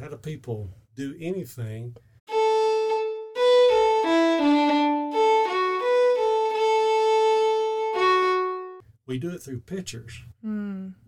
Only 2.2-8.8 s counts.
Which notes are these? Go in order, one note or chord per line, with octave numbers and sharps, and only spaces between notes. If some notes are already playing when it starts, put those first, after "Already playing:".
A4
B4
A4
E4
D4
A4
F#4
B4
A4
A4
F#4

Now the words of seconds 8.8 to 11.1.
We do it through pictures, mm.